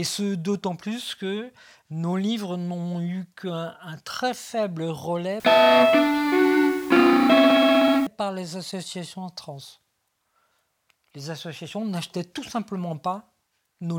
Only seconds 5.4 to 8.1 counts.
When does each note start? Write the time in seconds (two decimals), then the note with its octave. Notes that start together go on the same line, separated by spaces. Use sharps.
5.46 B3 E5 A5
5.94 D4
6.32 F#4
6.92 B3 C#4 F4
7.30 C4 C#4 E5